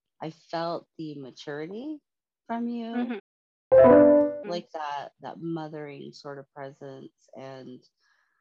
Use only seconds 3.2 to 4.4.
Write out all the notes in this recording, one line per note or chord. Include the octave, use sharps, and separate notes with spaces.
C5
E5
B3
D4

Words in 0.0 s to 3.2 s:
I felt the maturity from you, Mhm.